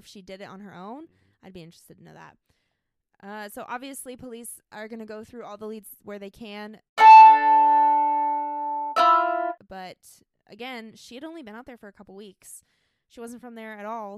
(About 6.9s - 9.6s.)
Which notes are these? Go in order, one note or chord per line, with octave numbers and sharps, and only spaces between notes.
D4 A4 A5
E4 F4 E5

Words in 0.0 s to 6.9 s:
if she did it on her own. I'd be interested to know that. Uh, so obviously, police are going to go through all the leads where they can.